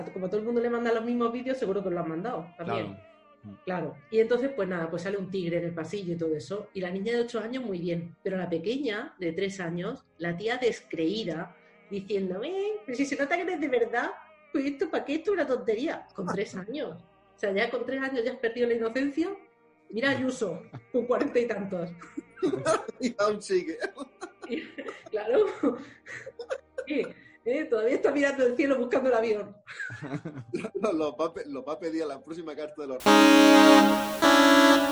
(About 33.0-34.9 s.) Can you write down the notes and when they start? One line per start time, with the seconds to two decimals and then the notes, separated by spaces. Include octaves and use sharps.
33.06 G#3 C#4 D#4
34.22 C#4 D4 E4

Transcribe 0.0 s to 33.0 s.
como todo el mundo le manda los mismos vídeos, seguro que lo han mandado también. Claro. Claro. Y entonces, pues nada, pues sale un tigre en el pasillo y todo eso. Y la niña de 8 años, muy bien. Pero la pequeña, de 3 años, la tía descreída, diciendo, eh, pero si se nota que no es de verdad, pues esto, ¿para qué esto es una tontería? Con 3 años. O sea, ya con 3 años ya has perdido la inocencia. Mira Ayuso, con cuarenta y tantos. y aún sigue. Claro. ¿Eh? Todavía está mirando el cielo buscando el avión. Lo, lo va, a pe- lo va a pedir a la próxima carta de los